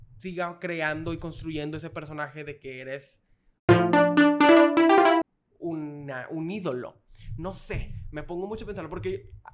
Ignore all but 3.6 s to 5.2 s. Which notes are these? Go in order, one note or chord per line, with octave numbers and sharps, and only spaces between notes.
A2 F3 F4
D4
D4
D4
E4
D4
E4
G4
F4
E4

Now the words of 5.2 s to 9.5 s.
una- un ídolo. No sé, me pongo mucho a pensarlo porque